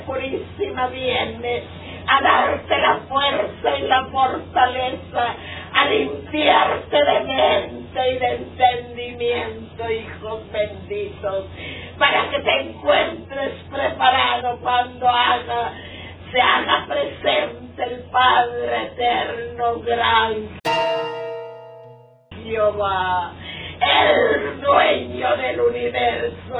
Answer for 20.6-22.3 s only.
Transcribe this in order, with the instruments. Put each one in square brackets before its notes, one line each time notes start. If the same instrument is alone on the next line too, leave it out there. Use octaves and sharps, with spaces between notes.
[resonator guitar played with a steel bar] B2 A#4 E5 A#5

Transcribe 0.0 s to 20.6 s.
Purísima viene a darte la fuerza y la fortaleza, a limpiarte de mente y de entendimiento, hijos benditos, para que te encuentres preparado cuando haga, se haga presente el Padre eterno, gran